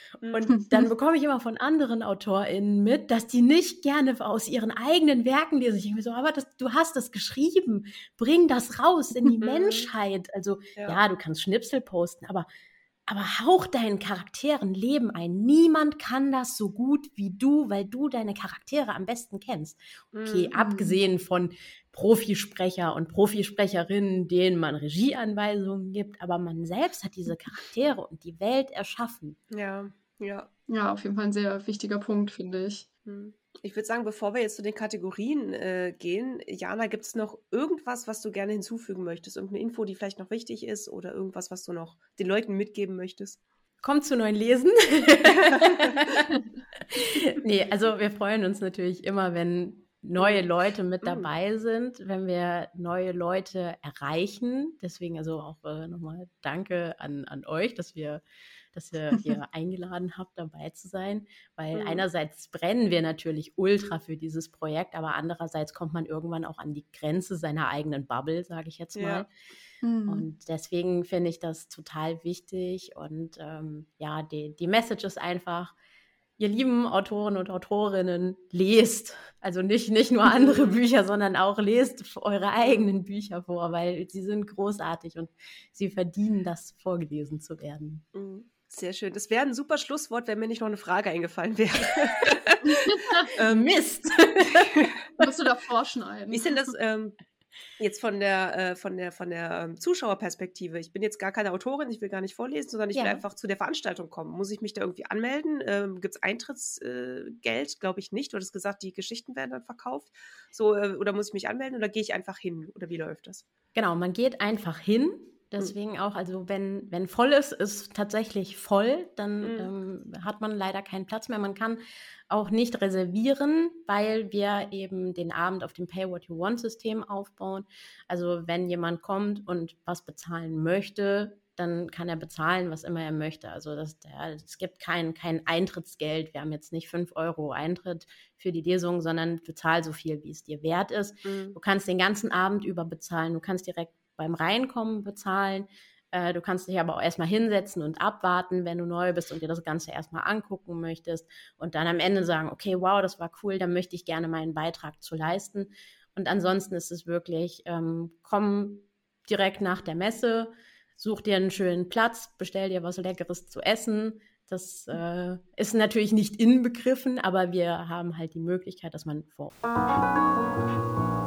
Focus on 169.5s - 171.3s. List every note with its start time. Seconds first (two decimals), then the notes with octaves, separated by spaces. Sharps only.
169.64 A#3
169.75 B1 B3
169.89 C#4
169.96 B1
170.02 B4
170.15 D#4 C#5
170.36 A#3
170.57 A#2
170.77 A#2
170.96 A#1 C#5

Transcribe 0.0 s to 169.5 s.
Und mhm. dann bekomme ich immer von anderen AutorInnen mit, dass die nicht gerne aus ihren eigenen Werken lesen. Ich denke so, aber das, du hast das geschrieben. Bring das raus in die mhm. Menschheit. Also, ja. ja, du kannst Schnipsel posten, aber aber hauch deinen Charakteren Leben ein. Niemand kann das so gut wie du, weil du deine Charaktere am besten kennst. Okay, mm. abgesehen von Profisprecher und Profisprecherinnen, denen man Regieanweisungen gibt, aber man selbst hat diese Charaktere und die Welt erschaffen. Ja, ja. Ja, auf jeden Fall ein sehr wichtiger Punkt, finde ich. Hm. Ich würde sagen, bevor wir jetzt zu den Kategorien äh, gehen, Jana, gibt es noch irgendwas, was du gerne hinzufügen möchtest? Irgendeine Info, die vielleicht noch wichtig ist oder irgendwas, was du noch den Leuten mitgeben möchtest? Kommt zu neuen Lesen. nee, also wir freuen uns natürlich immer, wenn neue Leute mit dabei sind, wenn wir neue Leute erreichen. Deswegen also auch äh, nochmal Danke an, an euch, dass wir dass ihr hier eingeladen habt, dabei zu sein. Weil mhm. einerseits brennen wir natürlich ultra für dieses Projekt, aber andererseits kommt man irgendwann auch an die Grenze seiner eigenen Bubble, sage ich jetzt mal. Ja. Mhm. Und deswegen finde ich das total wichtig. Und ähm, ja, die, die Message ist einfach, ihr lieben Autoren und Autorinnen, lest. Also nicht, nicht nur andere Bücher, sondern auch lest eure eigenen Bücher vor, weil sie sind großartig und sie verdienen das vorgelesen zu werden. Mhm. Sehr schön. Das wäre ein super Schlusswort, wenn mir nicht noch eine Frage eingefallen wäre. ähm, Mist. Musst du da vorschneiden. Wie ist denn das ähm, jetzt von der, äh, von der, von der ähm, Zuschauerperspektive? Ich bin jetzt gar keine Autorin, ich will gar nicht vorlesen, sondern ich ja. will einfach zu der Veranstaltung kommen. Muss ich mich da irgendwie anmelden? Ähm, Gibt es Eintrittsgeld? Äh, Glaube ich nicht. Du hattest gesagt, die Geschichten werden dann verkauft. So, äh, oder muss ich mich anmelden oder gehe ich einfach hin? Oder wie läuft das? Genau, man geht einfach hin. Deswegen auch, also wenn, wenn voll ist, ist tatsächlich voll, dann mhm. ähm, hat man leider keinen Platz mehr. Man kann auch nicht reservieren, weil wir eben den Abend auf dem Pay What You Want System aufbauen. Also wenn jemand kommt und was bezahlen möchte, dann kann er bezahlen, was immer er möchte. Also das, der, es gibt kein, kein Eintrittsgeld. Wir haben jetzt nicht fünf Euro Eintritt für die Lesung, sondern bezahl so viel, wie es dir wert ist. Mhm. Du kannst den ganzen Abend über bezahlen. Du kannst direkt beim Reinkommen bezahlen. Äh, du kannst dich aber auch erstmal hinsetzen und abwarten, wenn du neu bist und dir das Ganze erstmal angucken möchtest und dann am Ende sagen, okay, wow, das war cool, da möchte ich gerne meinen Beitrag zu leisten. Und ansonsten ist es wirklich, ähm, komm direkt nach der Messe, such dir einen schönen Platz, bestell dir was Leckeres zu essen. Das äh, ist natürlich nicht inbegriffen, aber wir haben halt die Möglichkeit, dass man vor